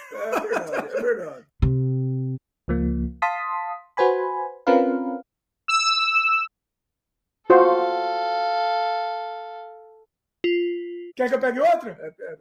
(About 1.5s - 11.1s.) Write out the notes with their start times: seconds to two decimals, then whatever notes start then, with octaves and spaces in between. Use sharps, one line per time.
1.62 C3
2.68 C#2 F3 A#3
3.22 F5 A5 C6 D#6 B6
3.97 F#4 B4 C5 G#5 B5
4.67 C4 C#4 F4 A#4 B4 F5
5.68 E6
7.50 F4 F#4 A4 C5 F5
10.44 F4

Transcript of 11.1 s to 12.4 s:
Quer que eu pegue outra? É, pega.